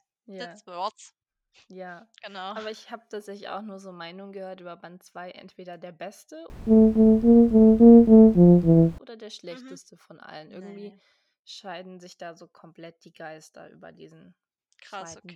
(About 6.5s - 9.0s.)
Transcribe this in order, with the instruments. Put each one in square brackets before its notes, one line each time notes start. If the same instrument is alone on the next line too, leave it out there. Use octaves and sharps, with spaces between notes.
[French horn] A3
A3
A#3
A3
A#3
A3
F3
E3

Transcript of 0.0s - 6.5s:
Ja. that's words. Ja. Genau. Aber ich habe tatsächlich auch nur so Meinungen gehört über Band 2, entweder der beste